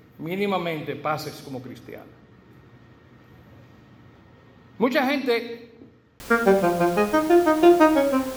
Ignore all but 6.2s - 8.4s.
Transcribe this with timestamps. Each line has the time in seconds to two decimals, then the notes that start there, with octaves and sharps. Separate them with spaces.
6.30 A#3
6.46 G3
6.63 F3
6.80 F3
6.97 G#3
7.13 D#4
7.30 F4
7.46 D#4
7.63 F4
7.80 D#4
7.96 C#4
8.12 C4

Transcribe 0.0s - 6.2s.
mínimamente pases como cristiano. Mucha gente